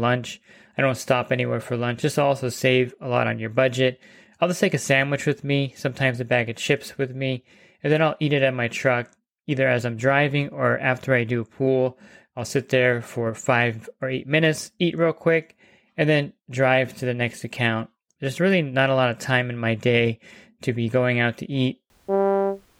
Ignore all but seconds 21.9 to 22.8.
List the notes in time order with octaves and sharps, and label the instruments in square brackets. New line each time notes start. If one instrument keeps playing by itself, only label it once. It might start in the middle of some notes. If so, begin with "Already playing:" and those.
[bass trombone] G3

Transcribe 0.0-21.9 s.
lunch. I don't stop anywhere for lunch. This also save a lot on your budget. I'll just take a sandwich with me, sometimes a bag of chips with me, and then I'll eat it at my truck, either as I'm driving or after I do a pool. I'll sit there for five or eight minutes, eat real quick, and then drive to the next account. There's really not a lot of time in my day to be going out to eat.